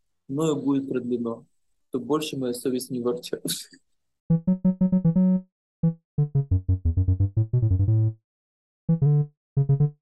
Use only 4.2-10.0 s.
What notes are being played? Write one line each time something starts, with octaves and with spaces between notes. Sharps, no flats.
E3
F#3
F#3
F#3
F#3
E3
F#3
E3
D3
C#3
F#2
F#2
E2
F#2
F#2
G2
A2
B2
A2
F#2
G2
A2
E3
C#3
D3
C#3
C#3
D3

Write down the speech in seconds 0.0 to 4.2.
мною будет продлено, то больше моя совесть не ворчала.